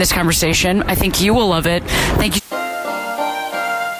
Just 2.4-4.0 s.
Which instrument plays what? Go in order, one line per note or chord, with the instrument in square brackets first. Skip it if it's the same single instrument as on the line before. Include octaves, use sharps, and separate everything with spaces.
[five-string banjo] C4 F4 A4 C5 D#5 [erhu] F5
[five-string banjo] G3 A#3 D4 [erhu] F5
[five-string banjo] D4 F4 A#4 D#5 [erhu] G5
[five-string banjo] D#3 G3 C4 G4 A#4 [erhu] F5